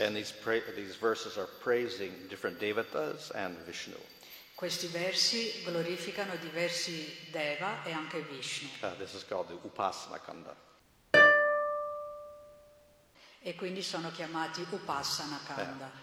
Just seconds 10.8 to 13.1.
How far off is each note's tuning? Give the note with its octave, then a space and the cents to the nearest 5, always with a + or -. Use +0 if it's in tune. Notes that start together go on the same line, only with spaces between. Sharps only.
D5 +10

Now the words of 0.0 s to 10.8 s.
And these, pra- these verses are praising different devatas and Vishnu. Questi versi glorificano diversi Deva e anche Vishnu Uh, this is called the Upasana Kanda.